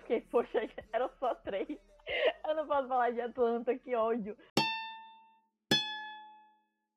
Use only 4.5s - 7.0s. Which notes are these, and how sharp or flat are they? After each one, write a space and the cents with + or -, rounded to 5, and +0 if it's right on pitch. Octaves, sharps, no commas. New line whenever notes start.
A5 +30
A5 -45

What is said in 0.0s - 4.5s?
fiquei, poxa, eram só três. Eu não posso falar de Atlanta, que ódio.